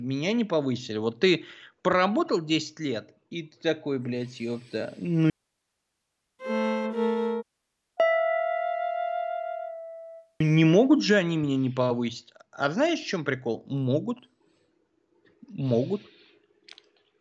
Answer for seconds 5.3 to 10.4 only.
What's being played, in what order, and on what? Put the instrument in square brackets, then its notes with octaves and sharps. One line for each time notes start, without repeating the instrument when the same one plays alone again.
[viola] A3 C5
A3 A#4
[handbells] E5 [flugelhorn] F5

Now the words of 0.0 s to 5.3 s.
меня не повысили. Вот ты проработал 10 лет, и ты такой, блядь, ёпта, ну